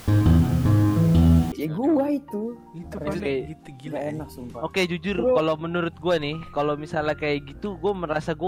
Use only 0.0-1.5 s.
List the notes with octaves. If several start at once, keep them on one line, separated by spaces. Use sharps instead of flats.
G#2
E2
C3
G#2
E3
E2